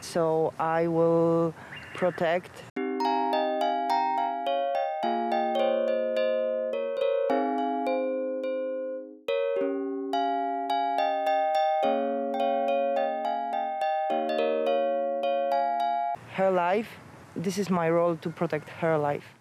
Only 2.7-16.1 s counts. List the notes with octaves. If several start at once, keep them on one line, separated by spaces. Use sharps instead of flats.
C4 D#4 G4
A#5
F5 G#5
D#5 G5
F5 G#5
G5 A#5
F5 G#5
C#5 F5
D#5 G5
A#3 F4 G#4 F5 G#5
D#5 G5
C#5
C5 D#5
C5 D#5
C5 D#5
A#4 C#5
C5
A#4 C#5
C4 D#4 G#4 F5 G#5
F5 G#5
C5
C5
A#4 C#5
C#4 G4
F5 G#5
F5 G#5
D#5 G5
D#5 G5
D#5 G5
A#3 C#4 G#4 C#5 F5
G5
C#5 F5
C#5 F5
D#5 G5
F5 G#5
D#5 G5
D#5 G5
A#3 D#4 G4 C#5 F5
D#5
A#4 C#5
C#5 F5
C#5 F5
F5 G#5
F5 G#5